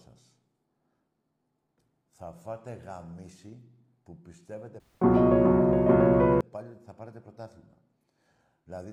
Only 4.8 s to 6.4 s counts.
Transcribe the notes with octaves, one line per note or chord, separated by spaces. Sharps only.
C#2 B2 F#3 F#5
D#5
C#5
C#2 B2 F#3 C#5
D#5
C#5
C#2 B2 F#3 D#5
C#5
B4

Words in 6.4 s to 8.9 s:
πάλι ότι θα πάρετε πρωτάθλημα. Δηλαδή